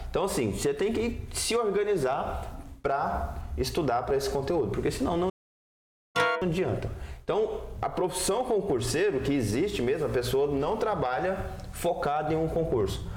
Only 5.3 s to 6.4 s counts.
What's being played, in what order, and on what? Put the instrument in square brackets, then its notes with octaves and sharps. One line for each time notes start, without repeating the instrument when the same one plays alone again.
[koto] E4 A#4 B4 [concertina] F5 C#6 F6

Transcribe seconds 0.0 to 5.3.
Então, assim, você tem que se organizar para estudar para esse conteúdo, porque senão não